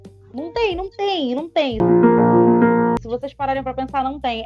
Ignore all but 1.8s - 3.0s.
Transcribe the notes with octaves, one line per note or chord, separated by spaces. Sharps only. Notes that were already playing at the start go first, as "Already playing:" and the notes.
Already playing: A#1 F3
A#2
A#3
A#1
F3
A#2
A#3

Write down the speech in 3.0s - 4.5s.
Se vocês pararem para pensar, não tem.